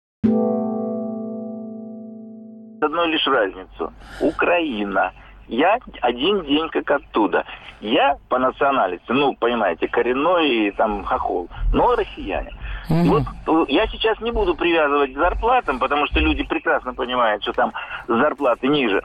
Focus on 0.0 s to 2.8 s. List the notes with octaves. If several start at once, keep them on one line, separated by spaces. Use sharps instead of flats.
A3 B3 G4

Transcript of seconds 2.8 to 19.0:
одной лишь разницу. Украина– я один день как оттуда. Я по национальности, ну, понимаете, коренной и там хохол, но россияне. Угу. Вот я сейчас не буду привязывать к зарплатам, потому что люди прекрасно понимают, что там зарплаты ниже.